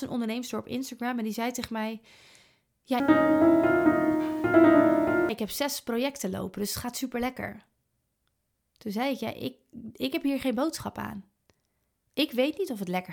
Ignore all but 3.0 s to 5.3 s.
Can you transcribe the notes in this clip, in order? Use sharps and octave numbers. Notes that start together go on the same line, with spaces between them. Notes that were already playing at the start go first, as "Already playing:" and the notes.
Already playing: C#4
D#4
E4
F4
D#4
F4
E4
D#4
D4
F4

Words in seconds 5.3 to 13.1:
ik heb zes projecten lopen, dus het gaat super lekker. Toen zei ik: Ja, ik, ik heb hier geen boodschap aan. Ik weet niet of het lekker